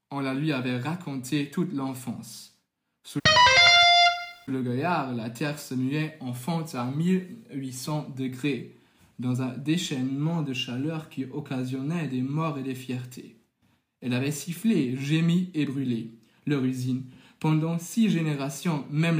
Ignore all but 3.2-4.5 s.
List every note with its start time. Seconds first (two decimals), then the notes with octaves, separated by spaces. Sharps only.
3.26 D#5
3.36 B5
3.46 C5
3.57 F5
3.67 F5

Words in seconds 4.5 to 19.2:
le goyard, la terre se muait en fente à 1800 degrés, dans un déchaînement de chaleur qui occasionnait des morts et des fiertés. Elle avait sifflé, gémi et brûlé, leur usine, pendant six générations, même